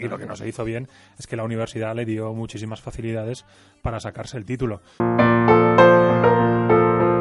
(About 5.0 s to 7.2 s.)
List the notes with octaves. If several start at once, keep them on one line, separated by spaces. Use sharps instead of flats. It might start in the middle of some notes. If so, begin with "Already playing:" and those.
Already playing: A#2 F3
A#2 D5
F3 A4
F3 C5
A#2
A#4
A#2
F3 A4
F3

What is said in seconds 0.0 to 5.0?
Y lo que no se hizo bien es que la universidad le dio muchísimas facilidades para sacarse el título.